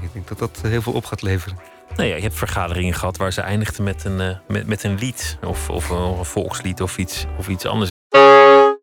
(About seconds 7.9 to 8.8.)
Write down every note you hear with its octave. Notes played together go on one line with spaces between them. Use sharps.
C#4 G#4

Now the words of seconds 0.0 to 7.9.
Ik denk dat dat heel veel op gaat leveren. Nou ja, je hebt vergaderingen gehad waar ze eindigden met een, eh, met, met een lied. Of, of een, volkslied of iets, of iets anders.